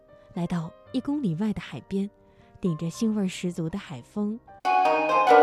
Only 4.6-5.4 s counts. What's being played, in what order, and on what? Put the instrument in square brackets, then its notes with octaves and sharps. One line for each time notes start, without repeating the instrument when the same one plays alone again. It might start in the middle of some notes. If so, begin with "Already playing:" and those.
[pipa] F#4 [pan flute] G#5
[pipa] D#3 D#4
F3 C5
[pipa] D4 B4 F#5 [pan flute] A#4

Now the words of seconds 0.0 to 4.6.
来到一公里外的海边，顶着腥味十足的海风。